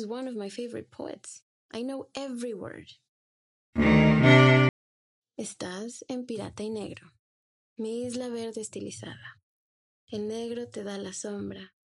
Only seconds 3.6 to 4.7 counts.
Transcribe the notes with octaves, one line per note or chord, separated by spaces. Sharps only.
D2 D#3
C3 D4